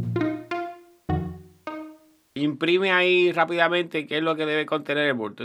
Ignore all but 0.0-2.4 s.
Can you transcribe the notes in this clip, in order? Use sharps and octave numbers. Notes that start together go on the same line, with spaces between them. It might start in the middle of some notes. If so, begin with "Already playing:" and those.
Already playing: A#2 F3
F4
D#4
F4
F2 D#3 F#4
D#4